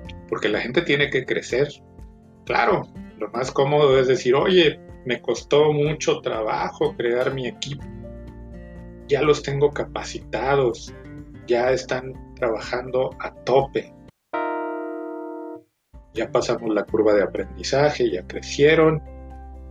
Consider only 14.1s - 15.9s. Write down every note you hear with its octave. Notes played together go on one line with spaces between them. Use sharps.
D#4 F4 A#4 D#5 E5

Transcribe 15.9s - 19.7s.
ya pasamos la curva de aprendizaje, ya crecieron,